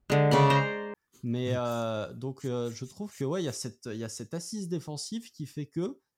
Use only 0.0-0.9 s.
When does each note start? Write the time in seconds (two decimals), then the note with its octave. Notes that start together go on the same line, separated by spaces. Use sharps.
0.10 D3 G#3
0.31 C#3 D5 B5
0.50 C5 A#5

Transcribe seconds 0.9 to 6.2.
Mais euh, donc euh, je trouve que ouais, il y a cette il y a cette assise défensive qui fait que